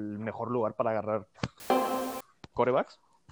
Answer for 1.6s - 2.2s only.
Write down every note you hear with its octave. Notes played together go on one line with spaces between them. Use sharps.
C4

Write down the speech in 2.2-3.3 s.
corebacks.